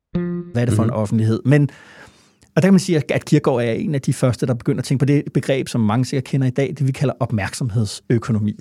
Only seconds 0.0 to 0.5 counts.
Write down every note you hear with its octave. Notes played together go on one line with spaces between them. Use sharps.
F3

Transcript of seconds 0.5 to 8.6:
Hvad er det for mm. en mhm. offentlighed? Men og der kan man sige, at Kierkegaard er en af de første, der begynder at tænke på det begreb, som mange sikkert kender i dag, det vi kalder opmærksomhedsøkonomi.